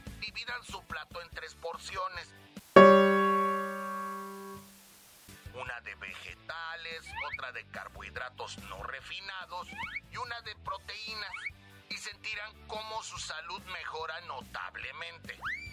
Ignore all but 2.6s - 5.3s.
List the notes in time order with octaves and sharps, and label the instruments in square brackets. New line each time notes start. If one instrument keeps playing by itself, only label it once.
[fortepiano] G3 C#5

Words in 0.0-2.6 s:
Dividan su plato en tres porciones.